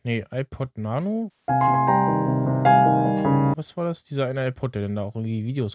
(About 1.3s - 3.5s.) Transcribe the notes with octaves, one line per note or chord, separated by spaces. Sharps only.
C3 F5 G#5
G#5 C6
C3
G#5 C6
G3 G5 A#5
D#3
C3
C3
G3 F5 G#5
D#3
G3
C#3